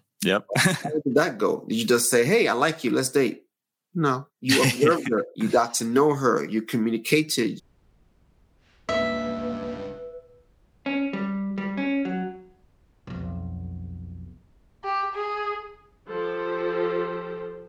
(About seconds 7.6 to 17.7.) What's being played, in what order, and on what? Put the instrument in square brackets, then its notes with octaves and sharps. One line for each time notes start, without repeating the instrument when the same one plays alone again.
[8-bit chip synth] C#2 G2 [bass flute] A#3 [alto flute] B4 [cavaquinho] E5
[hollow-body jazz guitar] C#4
G3
G3
C#4
F#3
[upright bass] B1 F2
[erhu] G4
G#4
[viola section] F3 G4 A4 C5